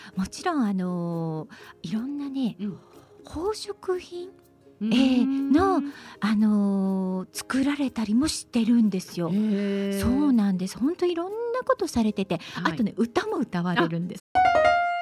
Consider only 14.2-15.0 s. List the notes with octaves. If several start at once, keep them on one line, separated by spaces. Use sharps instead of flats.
F#5
F5
D#5
F5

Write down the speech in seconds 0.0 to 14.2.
もちろんあのーいろんなね、うん。宝飾品うんええのあのー作られたりもしてるんですよ。そうなんです。本当いろんなことされてて、はい。あとね歌も歌われるんです。